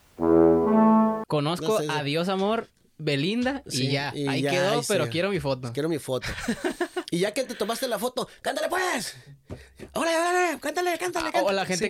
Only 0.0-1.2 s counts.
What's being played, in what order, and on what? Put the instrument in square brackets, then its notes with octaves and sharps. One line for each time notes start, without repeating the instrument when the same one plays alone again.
[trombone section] E2
A3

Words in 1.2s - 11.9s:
Conozco No sé, a Dios Amor, Belinda Sí, y ya. y Ahí ya, quedó, pero sí. quiero mi foto. Quiero mi foto. y ya que te tomaste la foto, cántale pues. Órale, órale, cántale, cántale, Ah, cántale. O la gente Sí.